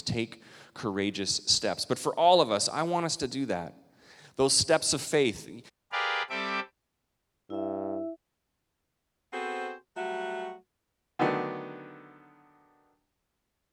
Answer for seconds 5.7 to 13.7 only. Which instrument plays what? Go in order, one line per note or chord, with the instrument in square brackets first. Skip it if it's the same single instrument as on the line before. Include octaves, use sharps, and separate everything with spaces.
[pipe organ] G4 G#4 A#4 B4 D5 F5
G3 C4 G4 A4 E5 D6
[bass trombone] G2 [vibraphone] E4 E5
[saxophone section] B3 C4 F#4 G#4 A4 C5
F#3 G3 A3 F#4
[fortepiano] D3 D#3 F#3 A3 B3 D4